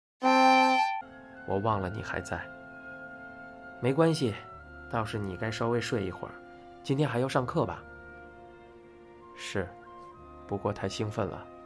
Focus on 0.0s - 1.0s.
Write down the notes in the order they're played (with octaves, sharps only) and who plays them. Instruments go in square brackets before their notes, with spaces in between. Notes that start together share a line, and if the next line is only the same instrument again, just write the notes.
[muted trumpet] C4 [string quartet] G5 A5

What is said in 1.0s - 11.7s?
我忘了你还在。没关系，倒是你该稍微睡一会儿。今天还要上课吧？是。”不过太兴奋了，